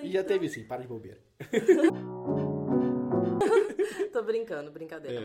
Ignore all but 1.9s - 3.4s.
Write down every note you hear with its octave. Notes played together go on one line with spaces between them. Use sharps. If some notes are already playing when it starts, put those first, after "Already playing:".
Already playing: B1 B2 F#3
F#2 D3 G#3
C#2 B2 F#3 B3
A2 F3 B3 F#4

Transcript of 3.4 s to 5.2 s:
Tô brincando, brincadeira, É.